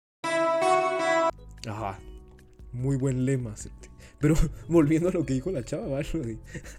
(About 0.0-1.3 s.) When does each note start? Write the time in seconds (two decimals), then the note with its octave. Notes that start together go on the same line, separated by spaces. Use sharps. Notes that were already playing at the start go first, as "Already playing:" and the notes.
0.24 E4
0.62 F#4
0.99 E4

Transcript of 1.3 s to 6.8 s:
Ajá. Muy buen lema, Cerote. Pero volviendo a lo que dijo la chava, ¿va? Lo de,